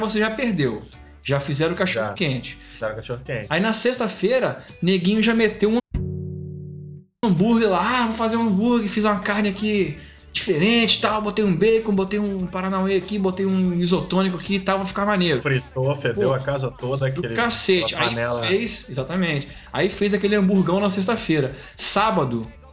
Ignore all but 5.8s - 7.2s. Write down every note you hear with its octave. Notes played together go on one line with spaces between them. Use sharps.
F#2 D3